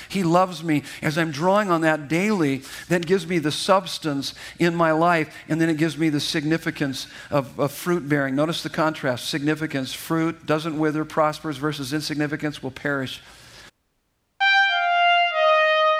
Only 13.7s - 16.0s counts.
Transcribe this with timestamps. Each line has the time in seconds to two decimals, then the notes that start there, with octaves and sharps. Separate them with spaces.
14.41 G5
14.72 F5
15.34 D#5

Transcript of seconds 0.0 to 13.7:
He loves me. As I'm drawing on that daily, that gives me the substance in my life, and then it gives me the significance of, of fruit bearing. Notice the contrast significance, fruit doesn't wither, prospers versus insignificance will perish.